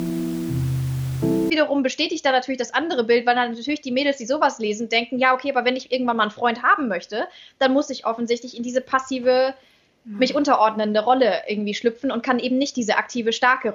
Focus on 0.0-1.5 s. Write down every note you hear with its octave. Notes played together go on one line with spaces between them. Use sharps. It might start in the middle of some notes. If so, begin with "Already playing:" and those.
Already playing: F3 B3 E4
E2 C3 E3
E3 G3 C4 E4 A4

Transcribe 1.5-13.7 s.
wiederum bestätigt dann natürlich das andere Bild, weil dann natürlich die Mädels, die sowas lesen, denken, ja, okay, aber wenn ich irgendwann mal einen Freund haben möchte, dann muss ich offensichtlich in diese passive, mich unterordnende Rolle irgendwie schlüpfen und kann eben nicht diese aktive, starke